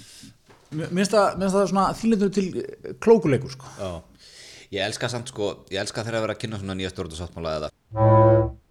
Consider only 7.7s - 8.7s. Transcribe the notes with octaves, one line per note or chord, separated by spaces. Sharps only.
C#2 A2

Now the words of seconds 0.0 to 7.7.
finnst það mér finnst það svona þýlendur til klókuleikur sko. Já. Ég elska samt sko, ég elska þegar að vera að kynna svona nýja stjórnarsáttmála eða